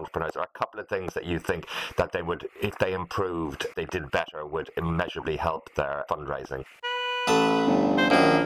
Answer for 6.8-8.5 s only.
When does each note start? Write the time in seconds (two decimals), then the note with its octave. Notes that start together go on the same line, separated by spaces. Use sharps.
6.84 B4
7.27 A1 A3 A5
7.67 G1
7.98 C5
8.10 A#1 F#2 D#3 A#3